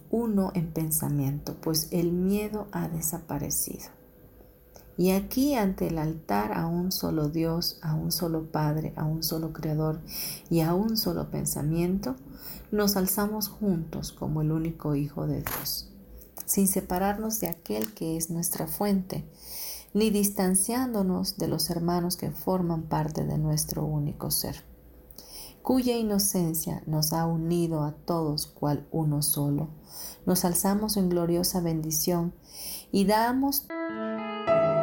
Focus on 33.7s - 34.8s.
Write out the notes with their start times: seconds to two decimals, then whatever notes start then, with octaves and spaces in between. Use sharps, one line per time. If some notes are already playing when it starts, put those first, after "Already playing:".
Already playing: E4
33.89 A3
34.18 G#4
34.47 D#3 E5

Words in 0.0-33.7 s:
uno en pensamiento, pues el miedo ha desaparecido. Y aquí ante el altar a un solo Dios, a un solo Padre, a un solo Creador y a un solo pensamiento, nos alzamos juntos como el único Hijo de Dios, sin separarnos de aquel que es nuestra fuente, ni distanciándonos de los hermanos que forman parte de nuestro único ser, cuya inocencia nos ha unido a todos cual uno solo. Nos alzamos en gloriosa bendición y damos